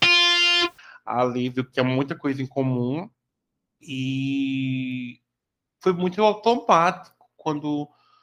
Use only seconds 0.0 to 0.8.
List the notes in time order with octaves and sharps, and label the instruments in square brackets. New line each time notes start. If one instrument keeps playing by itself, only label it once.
[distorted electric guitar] F4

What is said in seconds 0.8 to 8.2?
ali, viu que tinha muita coisa em comum. E foi muito automático quando